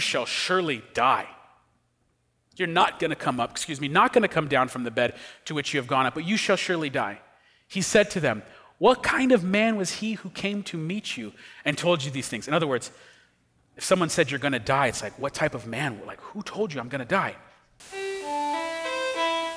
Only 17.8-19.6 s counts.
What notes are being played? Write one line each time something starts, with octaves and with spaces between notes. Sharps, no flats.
G4
D4
E4
C5
E4